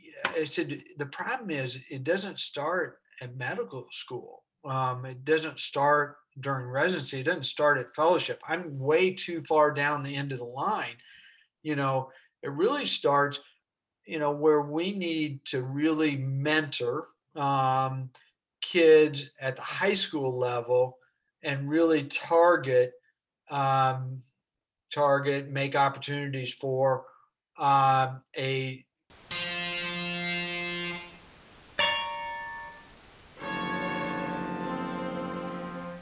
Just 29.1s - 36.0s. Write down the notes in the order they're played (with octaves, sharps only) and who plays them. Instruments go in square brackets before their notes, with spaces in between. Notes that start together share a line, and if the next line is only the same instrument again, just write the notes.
[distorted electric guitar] F3 F4
[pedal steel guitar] D5 A#5 C#6
[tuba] F#1 [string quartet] D3 F#3 A5 [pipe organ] F3 [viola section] C#5
[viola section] C4